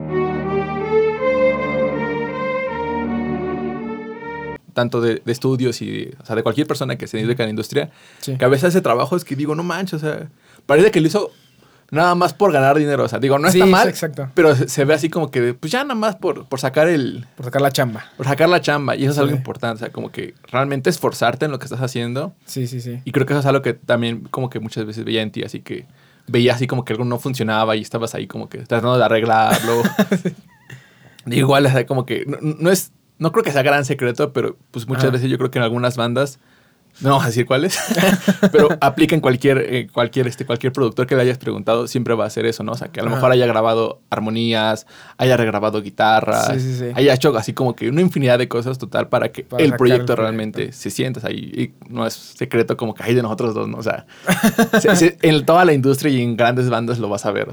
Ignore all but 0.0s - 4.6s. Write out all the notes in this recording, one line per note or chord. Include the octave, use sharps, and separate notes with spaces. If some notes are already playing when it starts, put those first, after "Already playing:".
Already playing: D#2 D#3 G3
F#4
G4
A4
D2 D3 G3 C5
C5
A#4
C5
D#2 D3 G3 A#4
F#4
A4
D2 D3 F#3 A#4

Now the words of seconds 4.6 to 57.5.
tanto de, de estudios y, o sea, de cualquier persona que se dedica a la industria, Sí. que a veces hace trabajos que digo, no manches, o sea, parece que lo hizo nada más por ganar dinero. O sea, digo, no Sí, está mal, exacto. pero se, se ve así como que, pues ya nada más por, por sacar el, Por sacar la chamba. por sacar la chamba. Y eso es algo Sí. importante. O sea, como que realmente esforzarte en lo que estás haciendo. Sí, sí, sí. Y creo que eso es algo que también como que muchas veces veía en ti. Así que veía así como que algo no funcionaba y estabas ahí como que tratando de arreglarlo. Igual, o sea, como que no, no es... No creo que sea gran secreto, pero pues muchas veces yo creo que en algunas bandas... No vamos a decir cuáles, pero aplica en cualquier, eh, cualquier, este, cualquier productor que le hayas preguntado, siempre va a hacer eso, ¿no? O sea, que a lo mejor haya grabado armonías, haya regrabado guitarras, Sí, sí, sí. haya hecho así como que una infinidad de cosas total para que Para el proyecto el realmente se sienta ahí. Y no es secreto como que hay de nosotros dos, ¿no? O sea, se- se- en toda la industria y en grandes bandas lo vas a ver, o